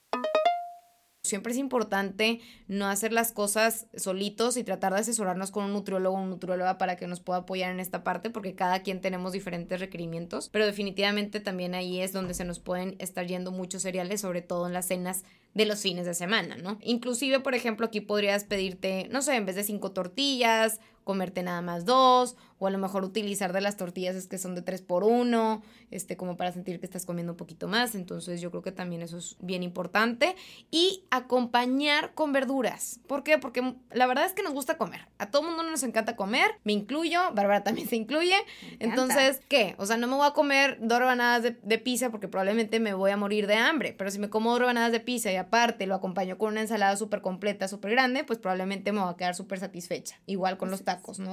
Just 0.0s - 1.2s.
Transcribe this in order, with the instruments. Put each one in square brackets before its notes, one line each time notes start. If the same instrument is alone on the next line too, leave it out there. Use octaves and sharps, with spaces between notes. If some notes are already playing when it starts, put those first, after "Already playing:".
[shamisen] B3
D#5
D#5
F5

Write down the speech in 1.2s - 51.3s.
Siempre es importante no hacer las cosas solitos y tratar de asesorarnos con un nutriólogo o un nutrióloga para que nos pueda apoyar en esta parte, porque cada quien tenemos diferentes requerimientos, pero definitivamente también ahí es donde se nos pueden estar yendo muchos cereales, sobre todo en las cenas de los fines de semana, ¿no? Inclusive, por ejemplo, aquí podrías pedirte, no sé, en vez de cinco tortillas comerte nada más dos, o a lo mejor utilizar de las tortillas es que son de tres por uno, este, como para sentir que estás comiendo un poquito más. Entonces yo creo que también eso es bien importante. Y acompañar con verduras. ¿Por qué? Porque la verdad es que nos gusta comer. A todo mundo nos encanta comer, me incluyo, Bárbara también se incluye. Entonces, ¿qué? O sea, no me voy a comer dos rebanadas de, de pizza porque probablemente me voy a morir de hambre. Pero si me como dos rebanadas de pizza y aparte lo acompaño con una ensalada súper completa, súper grande, pues probablemente me voy a quedar súper satisfecha. Igual con los tacos. ¿No?